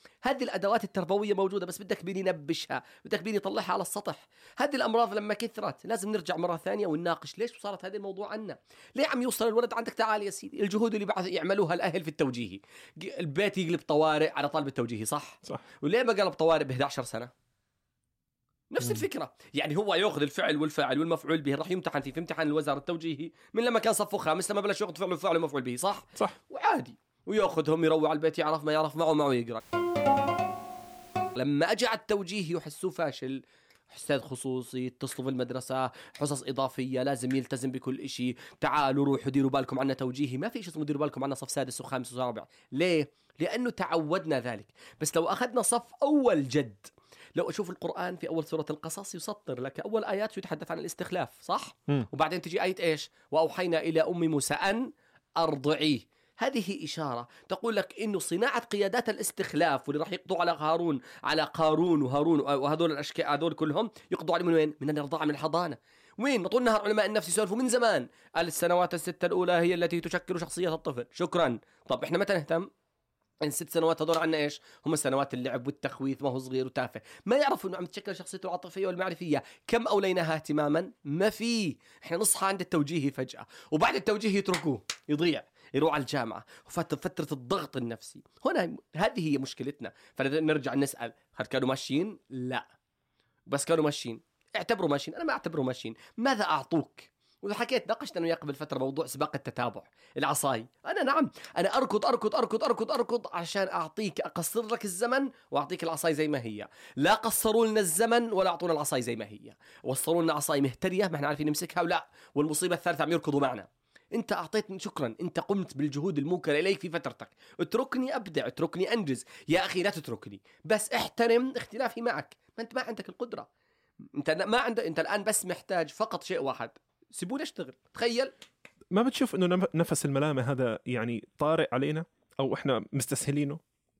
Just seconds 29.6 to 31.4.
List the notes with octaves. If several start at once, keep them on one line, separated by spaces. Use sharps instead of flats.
F4
D4
C#4
C#4
F4
F#4
F#4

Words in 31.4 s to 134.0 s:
لما اجى على التوجيه يحسوه فاشل أستاذ خصوصي يتصلوا في المدرسة حصص إضافية لازم يلتزم بكل إشي تعالوا روحوا ديروا بالكم عنا توجيهي ما في شيء اسمه ديروا بالكم عنا صف سادس وخامس ورابع ليه؟ لأنه تعودنا ذلك بس لو أخذنا صف أول جد لو أشوف القرآن في أول سورة القصص يسطر لك أول آيات يتحدث عن الاستخلاف صح؟ مم. وبعدين تجي آية إيش؟ وأوحينا إلى أم موسى أن أرضعيه هذه إشارة تقول لك إنه صناعة قيادات الاستخلاف واللي راح يقضوا على هارون على قارون وهارون وهذول الأشكال هذول كلهم يقضوا عليه من وين؟ من الرضاعة من الحضانة وين؟ طول النهار علماء النفس يسولفوا من زمان السنوات الستة الأولى هي التي تشكل شخصية الطفل شكرا طب إحنا متى نهتم؟ إن ست سنوات هذول عنا إيش؟ هم سنوات اللعب والتخويف ما هو صغير وتافه، ما يعرفوا إنه عم تشكل شخصيته العاطفية والمعرفية، كم أوليناها اهتماما؟ ما في، إحنا نصحى عند التوجيهي فجأة، وبعد التوجيه يتركوه، يضيع، يروح على الجامعة، فترة الضغط النفسي، هنا هذه هي مشكلتنا، فنرجع نسأل هل كانوا ماشيين؟ لا. بس كانوا ماشيين، اعتبروا ماشيين، أنا ما اعتبره ماشيين، ماذا أعطوك؟ واذا حكيت ناقشت أنا وياه قبل فترة موضوع سباق التتابع. العصاي. أنا نعم أنا أركض أركض أركض أركض أركض عشان أعطيك أقصر لك الزمن وأعطيك العصاي زي ما هي. لا قصروا لنا الزمن ولا أعطونا العصاي زي ما هي. وصلوا لنا عصاي مهترية ما إحنا عارفين نمسكها ولا والمصيبة الثالثة عم يركضوا معنا. أنت أعطيتني شكرا أنت قمت بالجهود الموكلة إليك في فترتك. اتركني أبدع اتركني أنجز. يا أخي لا تتركني. بس احترم اختلافي معك. ما أنت ما عندك القدرة. أنت ما عندك أنت الآن بس محتاج فقط شيء واحد. سيبوني اشتغل تخيل. ما بتشوف إنه نف- نفس الملامة هذا يعني طارئ علينا؟ أو إحنا مستسهلينه؟